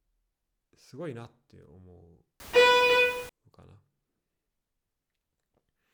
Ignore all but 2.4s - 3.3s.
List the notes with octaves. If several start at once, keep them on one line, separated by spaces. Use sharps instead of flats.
B4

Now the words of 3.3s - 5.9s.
うかな。